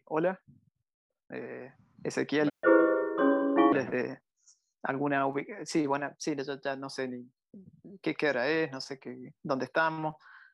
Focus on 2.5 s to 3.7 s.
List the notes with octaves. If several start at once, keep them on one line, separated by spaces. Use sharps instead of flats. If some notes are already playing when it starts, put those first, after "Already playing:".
E4 G4 G#4 B4 C5 D#5
D#5
C#4 F#4 G#4 C#5 C6 D#6
D#4 E4 G#4 F5 G#5 C#6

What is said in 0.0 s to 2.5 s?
hola. Eh, Ezequiel